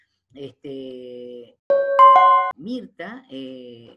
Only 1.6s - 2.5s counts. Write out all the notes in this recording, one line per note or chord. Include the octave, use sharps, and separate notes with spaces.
C#5
C6
F#5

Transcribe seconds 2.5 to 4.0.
Mirta, eh,